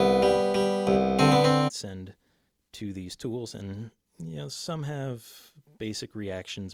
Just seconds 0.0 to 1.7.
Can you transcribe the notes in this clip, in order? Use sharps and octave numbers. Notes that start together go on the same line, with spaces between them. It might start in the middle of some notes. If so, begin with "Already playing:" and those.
Already playing: C2 B3
G3
G3
C2
D3 C4
B3
C4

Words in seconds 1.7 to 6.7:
send to these tools and you know some have basic reactions